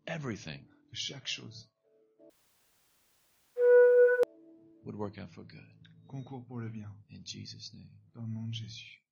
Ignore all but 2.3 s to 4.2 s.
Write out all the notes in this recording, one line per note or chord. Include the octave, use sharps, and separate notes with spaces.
B4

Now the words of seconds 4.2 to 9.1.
would work out for good. concourt pour le bien. In Jesus' name, Dans le nom de Jésus.